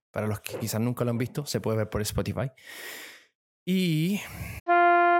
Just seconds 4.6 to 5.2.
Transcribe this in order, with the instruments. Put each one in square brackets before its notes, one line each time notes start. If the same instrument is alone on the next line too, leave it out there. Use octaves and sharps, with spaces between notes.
[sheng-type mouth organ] F4